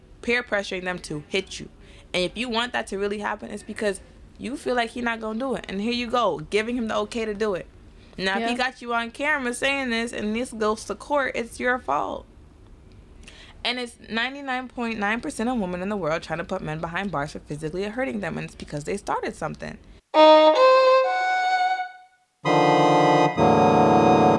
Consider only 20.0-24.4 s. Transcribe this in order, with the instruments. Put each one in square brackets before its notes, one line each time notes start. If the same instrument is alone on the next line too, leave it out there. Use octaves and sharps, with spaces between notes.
[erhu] D#4
C5
F#5
[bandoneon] D3 D#3 F3 B5 C6 D#6
E2 A2 D3 F#3 A#3 D#6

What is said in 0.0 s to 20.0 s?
peer pressuring them to hit you. And if you want that to really happen, it's because you feel like he not gonna do it. And here you go, giving him the okay to do it. Now if he got you on camera saying this and this goes to court, it's your fault. And it's 99.9% of women in the world trying to put men behind bars for physically hurting them. And it's because they started something.